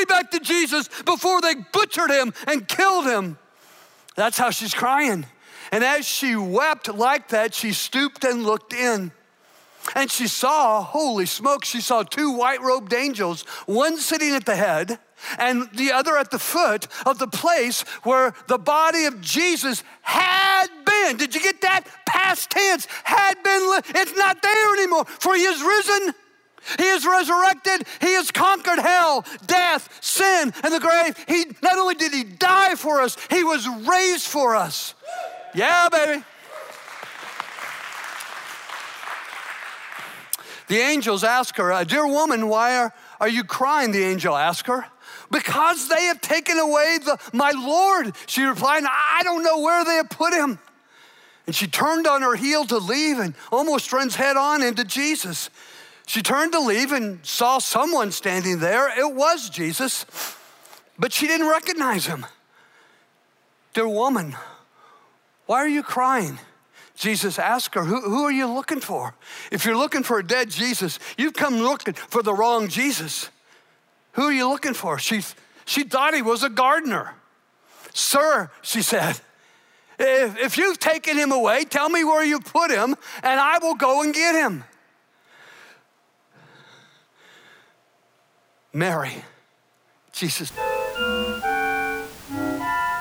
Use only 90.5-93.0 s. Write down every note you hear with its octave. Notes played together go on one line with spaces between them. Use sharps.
A4 B4 C5 D#5 A5
C#2 A3 A#3 B4 F6
C#4 A4 F#5 G5
G#2 B2 C#4
F5 A5 B5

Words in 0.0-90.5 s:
back to Jesus before they butchered him and killed him. That's how she's crying. And as she wept like that, she stooped and looked in. And she saw, holy smoke, she saw two white robed angels, one sitting at the head and the other at the foot of the place where the body of Jesus had been. Did you get that? Past tense, had been. It's not there anymore, for he is risen. He is resurrected. He has conquered hell, death, sin, and the grave. He not only did he die for us, he was raised for us. Yeah, baby. The angels ask her, uh, Dear woman, why are, are you crying? The angel asked her. Because they have taken away the, my Lord. She replied, I don't know where they have put him. And she turned on her heel to leave and almost runs head on into Jesus. She turned to leave and saw someone standing there. It was Jesus, but she didn't recognize him. Dear woman, why are you crying? Jesus asked her, who, who, are you looking for? If you're looking for a dead Jesus, you've come looking for the wrong Jesus. Who are you looking for? She, she thought he was a gardener. Sir, she said, if, if you've taken him away, tell me where you put him, and I will go and get him. Mary, Jesus